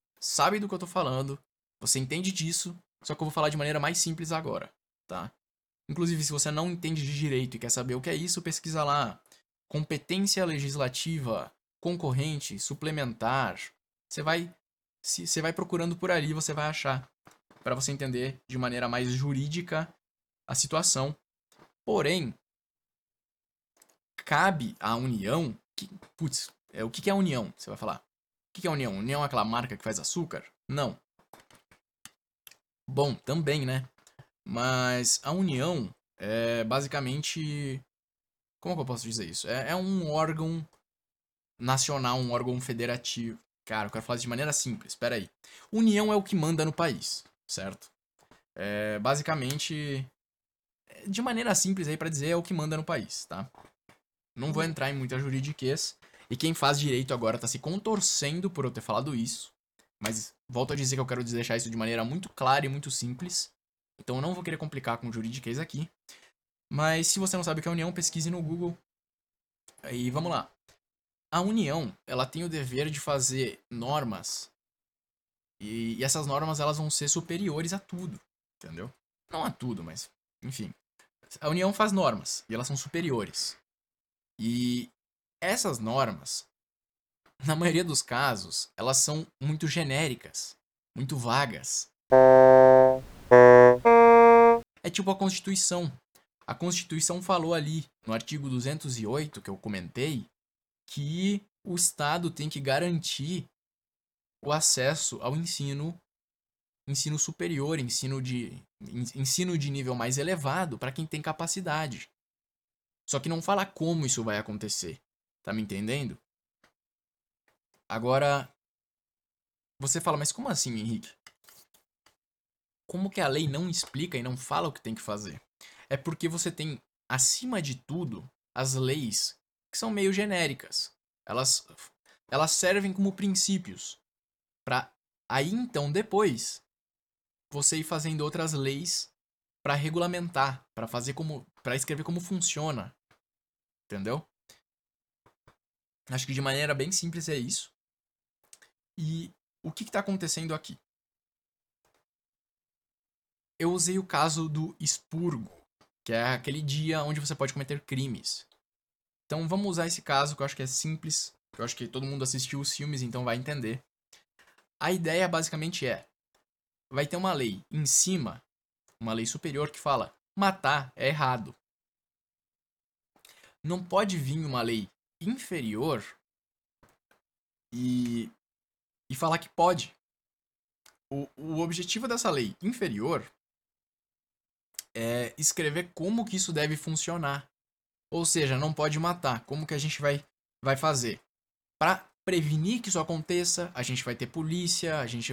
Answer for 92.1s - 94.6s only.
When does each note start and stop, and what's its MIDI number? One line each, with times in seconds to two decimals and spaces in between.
92.12 92.93 48
93.31 93.70 47
93.86 94.53 58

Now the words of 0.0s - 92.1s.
sabe do que eu tô falando, você entende disso, só que eu vou falar de maneira mais simples agora, tá? Inclusive, se você não entende de direito e quer saber o que é isso, pesquisa lá. Competência legislativa, concorrente, suplementar. Você vai se você vai procurando por ali, você vai achar para você entender de maneira mais jurídica a situação. Porém, cabe à União. Que, putz, é, o que, que é a União? Você vai falar. O que, que é a União? União é aquela marca que faz açúcar? Não. Bom, também, né? Mas a União é basicamente. Como que eu posso dizer isso? É, é um órgão nacional, um órgão federativo. Cara, eu quero falar de maneira simples, espera aí. União é o que manda no país, certo? É, basicamente, de maneira simples aí para dizer, é o que manda no país, tá? Não vou entrar em muita juridiquês. E quem faz direito agora tá se contorcendo por eu ter falado isso. Mas volto a dizer que eu quero deixar isso de maneira muito clara e muito simples. Então eu não vou querer complicar com juridiquês aqui. Mas se você não sabe o que é União, pesquise no Google. Aí vamos lá. A União, ela tem o dever de fazer normas. E, e essas normas elas vão ser superiores a tudo, entendeu? Não a tudo, mas enfim. A União faz normas e elas são superiores. E essas normas, na maioria dos casos, elas são muito genéricas, muito vagas.